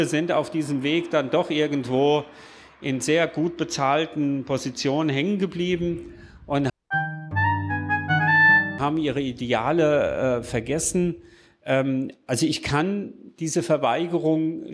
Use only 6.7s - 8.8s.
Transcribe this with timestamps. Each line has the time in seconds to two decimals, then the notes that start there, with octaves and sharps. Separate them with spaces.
6.91 D#3 G5
7.31 G2
7.36 A5
7.44 A#5
7.70 B3 G#5
7.90 G#5
8.09 D#3 F#5
8.20 G#5
8.28 A5
8.48 G3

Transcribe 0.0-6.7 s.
sind auf diesem Weg dann doch irgendwo in sehr gut bezahlten Positionen hängen geblieben und